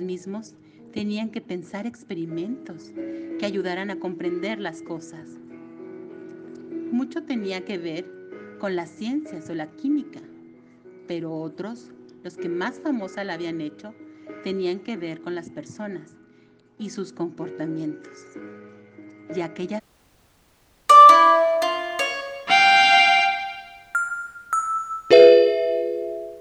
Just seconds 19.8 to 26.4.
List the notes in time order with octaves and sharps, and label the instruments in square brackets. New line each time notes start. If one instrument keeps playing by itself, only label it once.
[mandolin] D5
E4
F4
C#5
[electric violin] F5 G5
[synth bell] F6
E6
F4 G#4 B4 E5